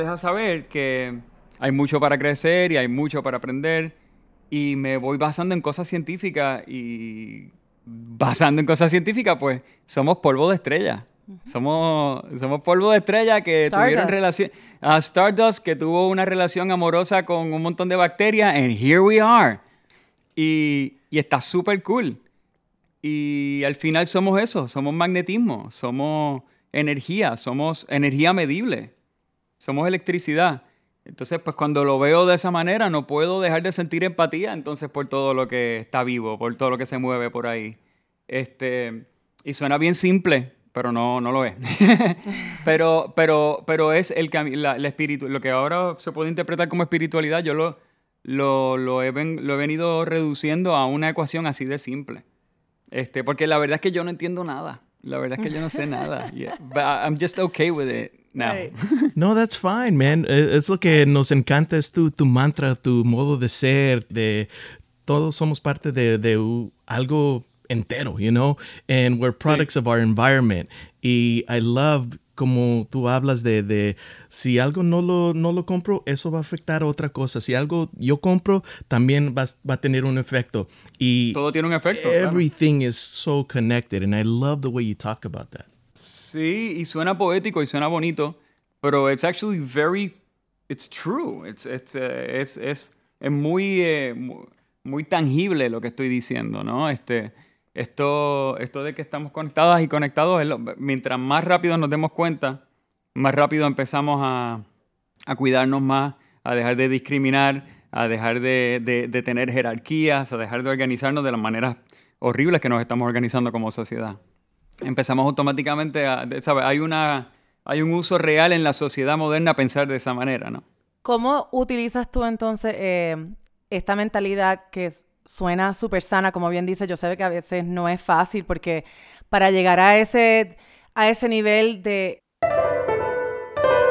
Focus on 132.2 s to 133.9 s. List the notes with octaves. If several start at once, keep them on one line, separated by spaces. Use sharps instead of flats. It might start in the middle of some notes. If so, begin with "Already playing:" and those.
E5
D5
C5
B4
A4
B4
D5
C5
B4